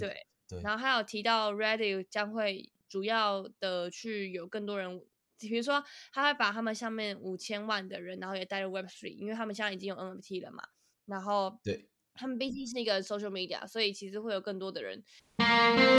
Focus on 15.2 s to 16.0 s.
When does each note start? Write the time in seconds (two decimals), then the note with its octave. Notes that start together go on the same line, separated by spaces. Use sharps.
15.40 A#3
15.77 C4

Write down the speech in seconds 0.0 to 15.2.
对 对，然后还有提到 Reddit 将会主要的去有更多人，比如说他会把他们下面五千万的人，然后也带入 Web Three，因为他们现在已经有 NFT 了嘛，然后对他们毕竟是一个 social media，所以其实会有更多的人